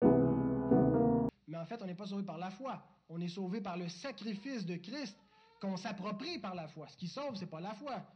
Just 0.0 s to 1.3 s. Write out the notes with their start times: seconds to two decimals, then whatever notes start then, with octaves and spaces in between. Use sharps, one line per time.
0.02 C#2 C3 E3 G3 B3
0.71 D2 C3 D#3 G3 B3
0.94 A#3